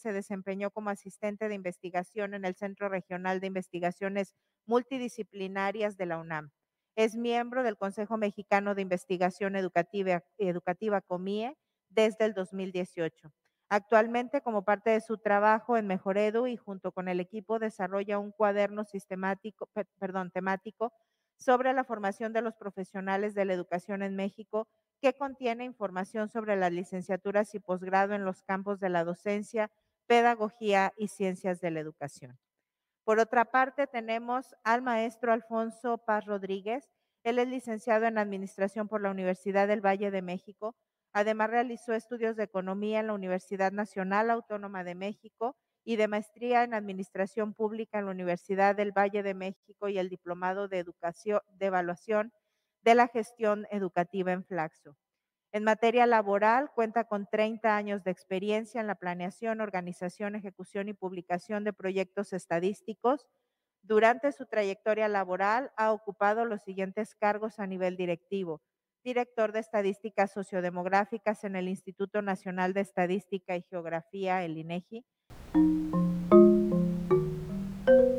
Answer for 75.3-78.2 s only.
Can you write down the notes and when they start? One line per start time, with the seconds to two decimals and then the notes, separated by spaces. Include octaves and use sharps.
75.54 F3 D#4
75.93 F3
76.32 G#3 F4
76.72 F3
77.10 D#3 F#4
77.49 G3
77.87 B3 C5
77.99 B4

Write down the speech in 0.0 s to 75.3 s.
se desempeñó como asistente de investigación en el Centro Regional de Investigaciones Multidisciplinarias de la UNAM. Es miembro del Consejo Mexicano de Investigación Educativa, Educativa COMIE desde el 2018. Actualmente, como parte de su trabajo en Mejoredu y junto con el equipo, desarrolla un cuaderno sistemático, perdón, temático sobre la formación de los profesionales de la educación en México, que contiene información sobre las licenciaturas y posgrado en los campos de la docencia, pedagogía y ciencias de la educación. Por otra parte, tenemos al maestro Alfonso Paz Rodríguez. Él es licenciado en Administración por la Universidad del Valle de México. Además, realizó estudios de Economía en la Universidad Nacional Autónoma de México y de Maestría en Administración Pública en la Universidad del Valle de México y el Diplomado de Evaluación de la Gestión Educativa en Flaxo. En materia laboral, cuenta con 30 años de experiencia en la planeación, organización, ejecución y publicación de proyectos estadísticos. Durante su trayectoria laboral ha ocupado los siguientes cargos a nivel directivo. Director de Estadísticas Sociodemográficas en el Instituto Nacional de Estadística y Geografía, el INEGI,